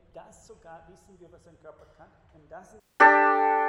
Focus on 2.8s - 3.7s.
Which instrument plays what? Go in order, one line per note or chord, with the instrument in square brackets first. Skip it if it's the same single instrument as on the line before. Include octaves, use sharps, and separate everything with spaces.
[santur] D4 G4 A4